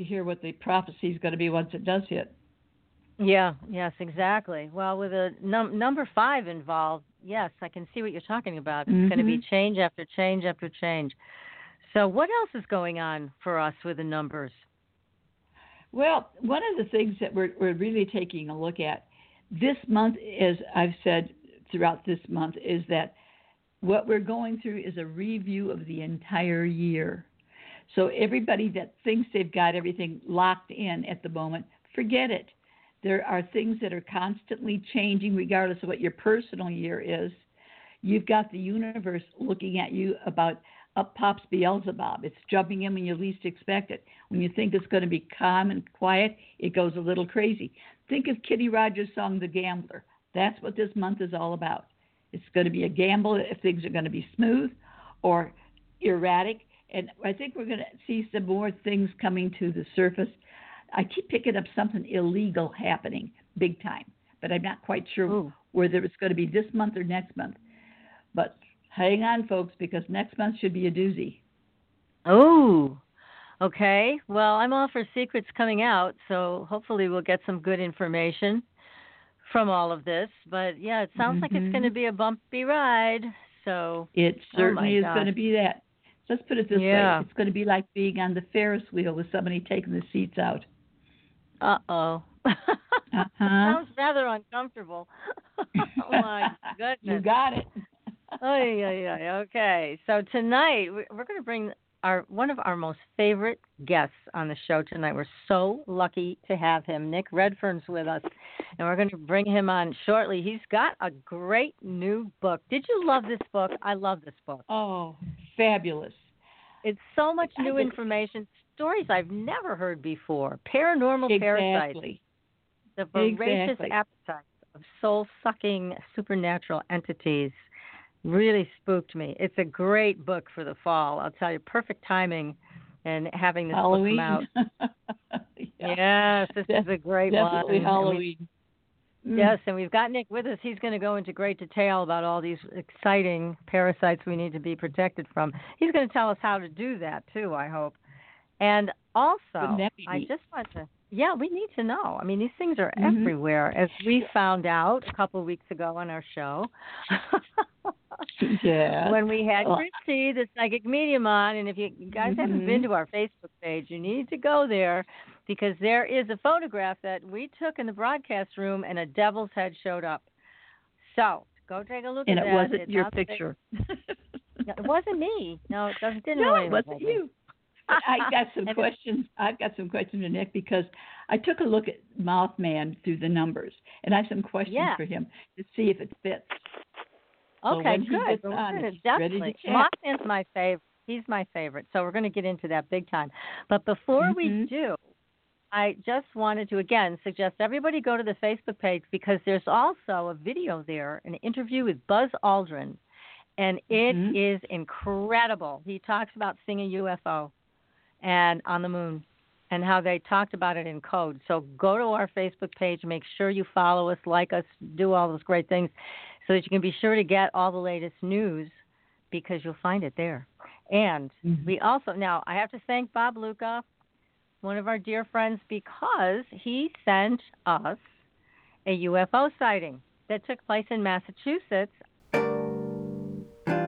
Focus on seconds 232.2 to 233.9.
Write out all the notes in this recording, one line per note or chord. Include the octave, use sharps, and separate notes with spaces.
G2 D3 A3 D4 A#4 D5
E3 G3 D4 F4